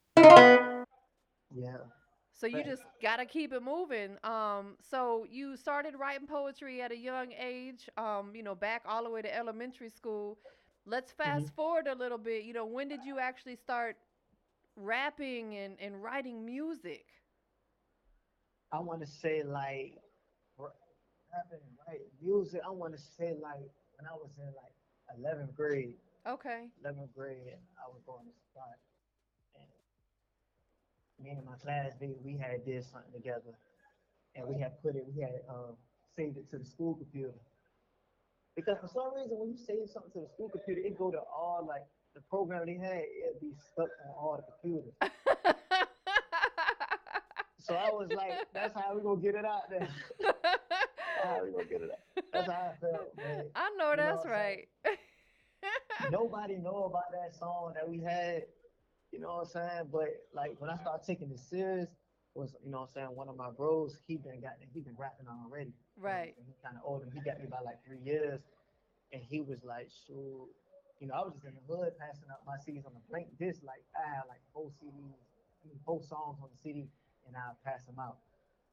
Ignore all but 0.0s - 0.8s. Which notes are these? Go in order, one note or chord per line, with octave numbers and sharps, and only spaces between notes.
E4
D#4
F4
B3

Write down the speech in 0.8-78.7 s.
Yeah. So you just gotta keep it moving. Um, so you started writing poetry at a young age. Um, you know, back all the way to elementary school. Let's fast forward a little bit. You know, when did you actually start rapping and, and writing music? I want to say like rapping and writing music. I want to say like when I was in like 11th grade. Okay. 11th grade, I was going to start. Me and my classmate, we had did something together, and we had put it, we had um, saved it to the school computer. Because for some reason, when you save something to the school computer, it go to all like the program they had, it'd be stuck on all the computers. so I was like, that's how we gonna get it out there. how we gonna get it out. That's how I felt, man. I know You that's what right. Nobody know about that song that we had, you know what I'm saying? But like when I started taking it serious, was you know what I'm saying, one of my bros, he been got he been rapping already. Right. And he kind of older. He got me by like three years, and he was like, "Shoot, you know, I was just in the hood passing out my CDs on the blank disc. Like I had like four CDs, I mean, four songs on the CD, and I pass them out.